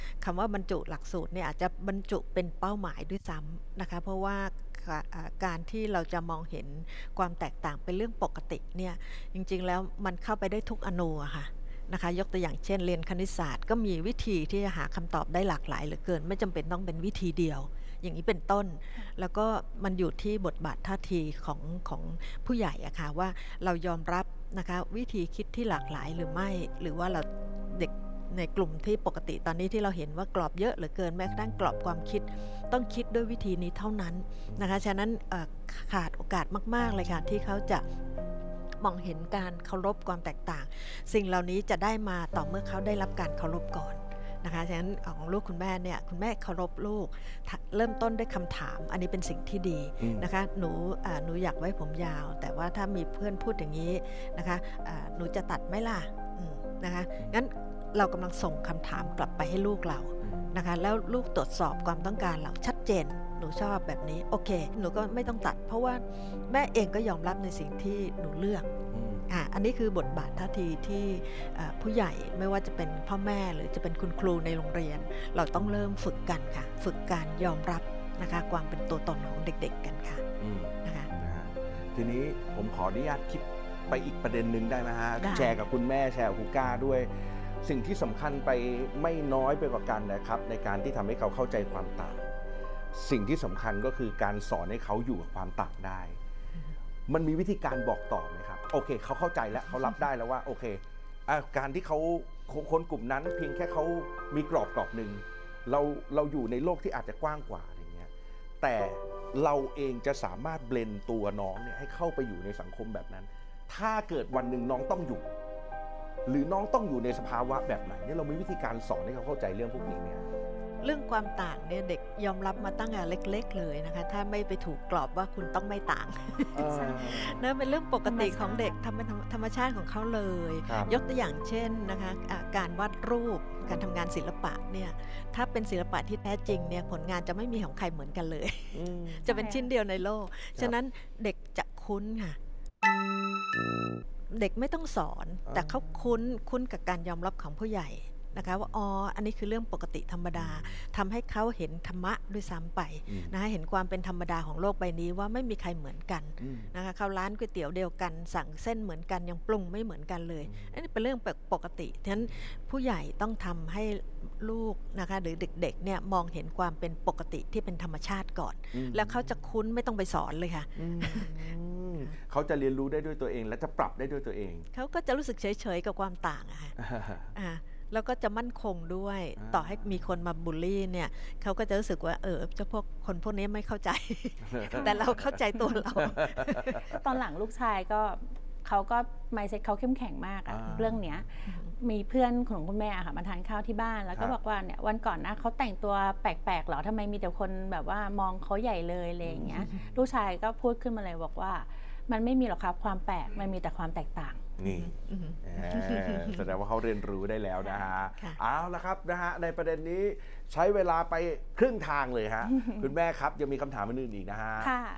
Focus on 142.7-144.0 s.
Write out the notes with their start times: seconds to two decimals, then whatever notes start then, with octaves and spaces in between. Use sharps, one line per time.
142.83 G3 A5 E6 A6 B6
143.53 A#1 A6